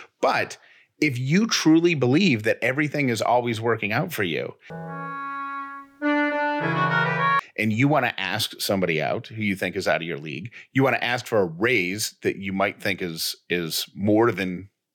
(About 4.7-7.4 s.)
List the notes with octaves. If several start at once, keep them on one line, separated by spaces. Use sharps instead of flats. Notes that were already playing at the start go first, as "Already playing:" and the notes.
Already playing: F#2 E3
C#4
D4
D4
F#2 C#3 E3 C#4 E4
D4 F#4
F#4 A#4
G4 B4
A#4 C#5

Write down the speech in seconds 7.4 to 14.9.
and you want to ask somebody out who you think is out of your league, you want to ask for a raise that you might think is is more than